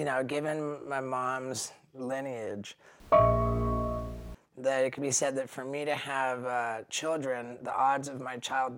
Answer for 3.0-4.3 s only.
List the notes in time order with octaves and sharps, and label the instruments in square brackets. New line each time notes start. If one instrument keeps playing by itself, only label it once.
[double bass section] A#1 [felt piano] D#5 E5 C#6